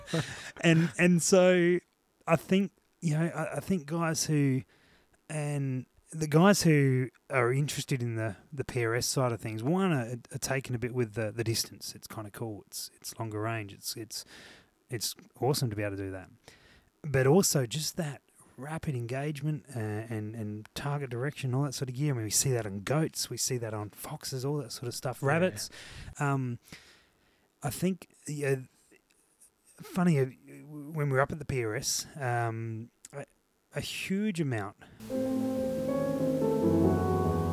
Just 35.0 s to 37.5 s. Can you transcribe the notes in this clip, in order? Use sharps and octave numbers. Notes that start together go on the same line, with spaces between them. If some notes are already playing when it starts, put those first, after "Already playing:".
Already playing: A2
C4 C5
A2
C4 C5
A2 C4 C5
E2 C4 C5
D#3
C#4 C#5
D#3
D#3 C4 C5
D#3 A3 A4
F#2 E3 E4
E2 F#3 F#4
E2
E2